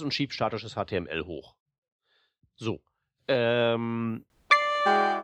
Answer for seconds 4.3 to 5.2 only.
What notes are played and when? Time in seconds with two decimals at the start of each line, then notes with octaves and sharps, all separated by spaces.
4.51 D5 D6 A6 C7
4.85 G#3 E4 F#4 G5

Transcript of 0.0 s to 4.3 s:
und schieb statisches HTML hoch. So. Ähm,